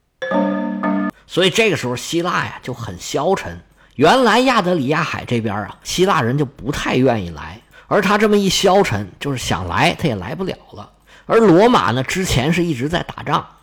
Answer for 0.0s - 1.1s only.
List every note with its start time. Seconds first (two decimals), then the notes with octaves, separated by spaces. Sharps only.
0.22 C5
0.31 G3 A#3 D4 C#5
0.83 G3 A#3 D4